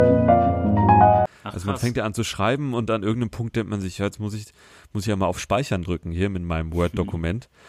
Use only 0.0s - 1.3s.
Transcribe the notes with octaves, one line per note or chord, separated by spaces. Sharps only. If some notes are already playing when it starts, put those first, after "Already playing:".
Already playing: F2 A#2 B4 D#5
F2
F3 D5 F5
F2
G#2
A#5
F#3
G#5
D#5 F#5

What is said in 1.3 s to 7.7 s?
Ach, also man fängt ja an zu schreiben und an irgendeinem Punkt denkt man sich, ja, jetzt muss ich, muss ich ja mal auf Speichern drücken hier mit meinem Word-Dokument.